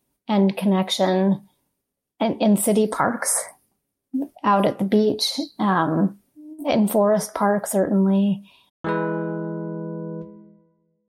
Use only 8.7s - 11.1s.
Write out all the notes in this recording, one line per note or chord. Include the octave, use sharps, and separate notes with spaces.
E3 G#3 B4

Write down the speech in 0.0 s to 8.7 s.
and connection in, in city parks, out at the beach, um, in forest parks, certainly.